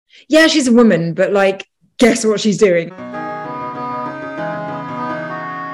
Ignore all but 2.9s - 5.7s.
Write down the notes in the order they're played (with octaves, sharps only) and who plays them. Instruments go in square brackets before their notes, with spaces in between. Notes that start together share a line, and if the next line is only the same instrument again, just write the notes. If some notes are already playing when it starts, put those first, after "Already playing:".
Already playing: [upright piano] F#3
B2
[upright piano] D#3 [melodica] G#4
[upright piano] D#3
[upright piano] C#3 [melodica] B3
[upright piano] B2
[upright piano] C#3 [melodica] B3
[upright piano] B2
[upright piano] C#3 [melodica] D#4
[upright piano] C#3
[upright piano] E3 [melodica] G#3
[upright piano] C#3
[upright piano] C#3 [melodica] B3
[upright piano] B2
[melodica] D#4
[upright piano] E3
[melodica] F#4